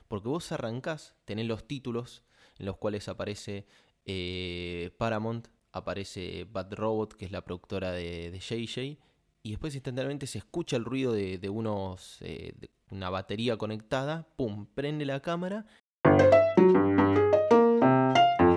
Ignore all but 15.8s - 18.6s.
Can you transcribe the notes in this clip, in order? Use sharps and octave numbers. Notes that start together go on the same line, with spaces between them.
G1
C5
E5
F#3
G2
G2
G#4
D#5
A#3
C3
F5
F2